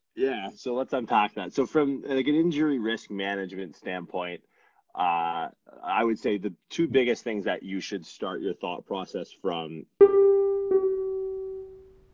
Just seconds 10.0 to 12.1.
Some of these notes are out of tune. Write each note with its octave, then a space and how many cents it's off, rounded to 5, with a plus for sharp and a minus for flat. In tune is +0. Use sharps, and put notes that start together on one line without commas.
G4 +15
G4 -45